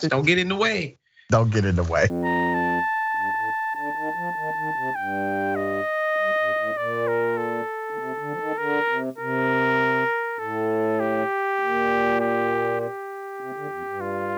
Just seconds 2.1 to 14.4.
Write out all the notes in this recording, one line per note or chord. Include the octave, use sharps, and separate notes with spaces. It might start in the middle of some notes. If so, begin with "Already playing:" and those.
Already playing: F2
A#5
A5
G2
A2
D3 A5
D#3
F3
D#3
D#3
C3
G2 G5
D#5
G2
G2
A2
A#2 D5
A#4
A4
D3
C3
D3
F3
D#3
D3 A#4
C3
C3 A#4
A2 A4
G4
A#2
G4
G4
C3
D3
F2
G2
F4